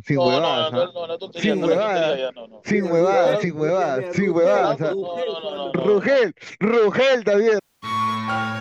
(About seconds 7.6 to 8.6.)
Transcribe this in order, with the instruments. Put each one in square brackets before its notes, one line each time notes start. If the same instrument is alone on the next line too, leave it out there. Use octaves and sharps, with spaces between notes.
[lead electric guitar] A2 [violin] C#6
[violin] C#5 [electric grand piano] G5 F6